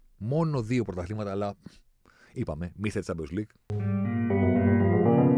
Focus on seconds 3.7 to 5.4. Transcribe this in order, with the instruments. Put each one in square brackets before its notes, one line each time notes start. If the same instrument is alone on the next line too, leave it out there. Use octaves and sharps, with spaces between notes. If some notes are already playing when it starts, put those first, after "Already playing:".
Already playing: [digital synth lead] G#2
[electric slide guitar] G3
A#2
[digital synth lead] G2 [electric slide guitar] B3
[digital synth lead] F#2
[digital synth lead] G2 [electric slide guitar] A#2
[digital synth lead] G2
[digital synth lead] G2 [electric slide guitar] F3
[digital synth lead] G#2
[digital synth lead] A#2 [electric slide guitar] C#3
[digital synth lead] B2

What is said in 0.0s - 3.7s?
Μόνο δύο πρωταθλήματα, αλλά είπαμε, μίστερ Champions League.